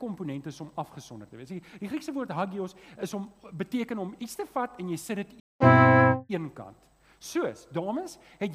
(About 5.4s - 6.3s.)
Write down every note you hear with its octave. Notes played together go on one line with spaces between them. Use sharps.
G2 B2 C4 E4 C5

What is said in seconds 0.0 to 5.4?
komponent is om afgesonder te wees. Die, Griekse woord hagios is om beteken om iets te vat en jy sit dit